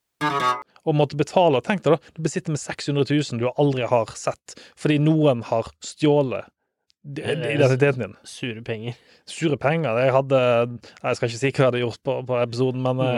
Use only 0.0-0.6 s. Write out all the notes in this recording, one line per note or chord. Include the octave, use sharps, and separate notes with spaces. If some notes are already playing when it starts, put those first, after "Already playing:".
D3
C#3
B2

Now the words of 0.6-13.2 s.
Og måtte betale. Tenk deg da, du besitter med 600 000 du aldri har sett, fordi noen har stjålet Eh, identiteten din. Sure penger. Sure penger. Jeg hadde Jeg skal ikke si hva jeg hadde gjort på, på episoden, men eh,